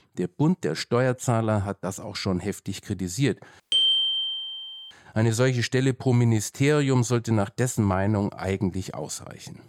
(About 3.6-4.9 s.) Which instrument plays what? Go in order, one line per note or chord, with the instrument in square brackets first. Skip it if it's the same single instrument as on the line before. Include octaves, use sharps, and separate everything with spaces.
[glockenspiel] G7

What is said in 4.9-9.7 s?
Eine solche Stelle pro Ministerium sollte nach dessen Meinung eigentlich ausreichen.